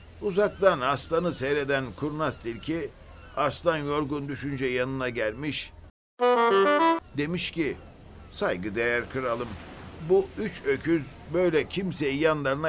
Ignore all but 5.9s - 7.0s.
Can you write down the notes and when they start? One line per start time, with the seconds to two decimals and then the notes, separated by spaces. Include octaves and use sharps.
6.22 B3
6.36 A#3
6.51 G3
6.65 D4
6.79 E4